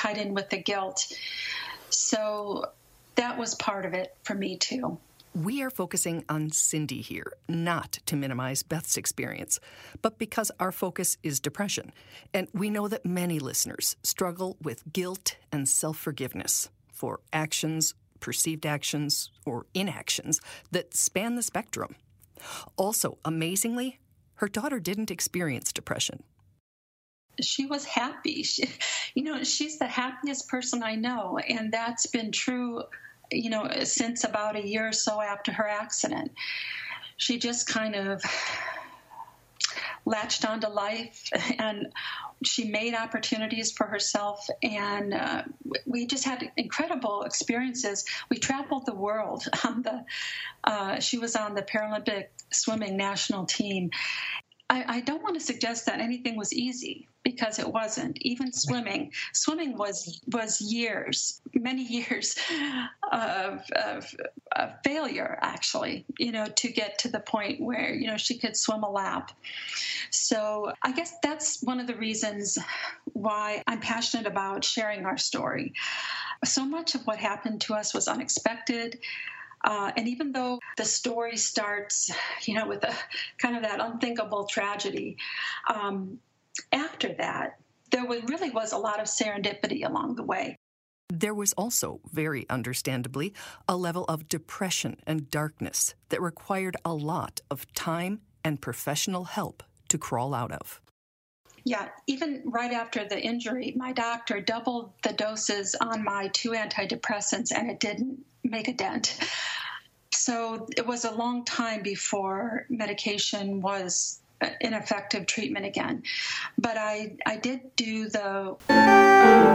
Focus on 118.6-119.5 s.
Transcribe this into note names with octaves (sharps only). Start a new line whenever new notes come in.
A2 C#4 A5
G4
A3 A#3 F#5
E3 G3 A4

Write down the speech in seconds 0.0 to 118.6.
tied in with the guilt. So that was part of it for me too. We are focusing on Cindy here, not to minimize Beth's experience, but because our focus is depression. And we know that many listeners struggle with guilt and self forgiveness for actions perceived actions or inactions that span the spectrum. Also, amazingly, her daughter didn't experience depression. She was happy. She, you know, she's the happiest person I know, and that's been true, you know, since about a year or so after her accident. She just kind of latched onto life and she made opportunities for herself and uh, we just had incredible experiences we traveled the world on the uh, she was on the paralympic swimming national team I, I don't want to suggest that anything was easy because it wasn't. Even swimming, swimming was was years, many years of, of, of failure, actually. You know, to get to the point where you know she could swim a lap. So I guess that's one of the reasons why I'm passionate about sharing our story. So much of what happened to us was unexpected. Uh, and even though the story starts, you know, with a kind of that unthinkable tragedy, um, after that, there was, really was a lot of serendipity along the way. There was also, very understandably, a level of depression and darkness that required a lot of time and professional help to crawl out of. Yeah, even right after the injury, my doctor doubled the doses on my two antidepressants and it didn't make a dent. So it was a long time before medication was an effective treatment again. But I, I did do the